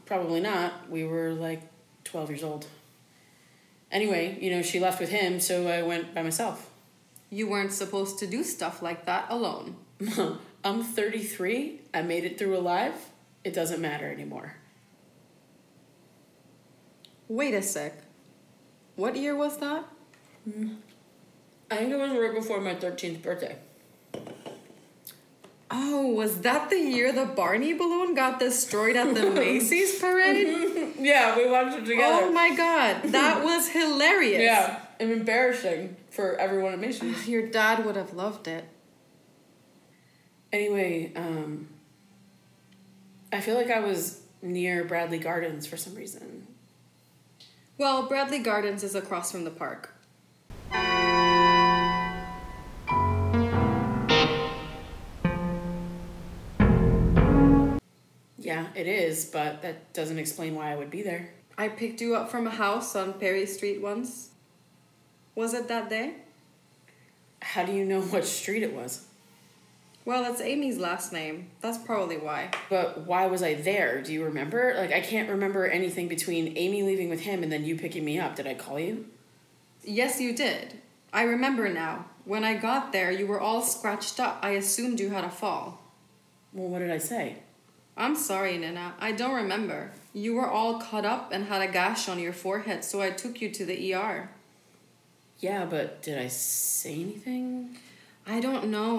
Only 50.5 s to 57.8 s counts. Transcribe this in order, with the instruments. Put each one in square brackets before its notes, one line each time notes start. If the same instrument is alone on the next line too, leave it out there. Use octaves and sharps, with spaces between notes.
[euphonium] F3 [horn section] A3 F#4 B5
[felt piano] F#1 B5 D7
[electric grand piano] A#3
[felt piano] C2 A2 B3
[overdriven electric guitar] D#3 C4 [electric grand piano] A#4
[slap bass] F3
E1 A#1 G#3
[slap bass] E1 E2 D3 [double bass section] G#2 A#3 C#4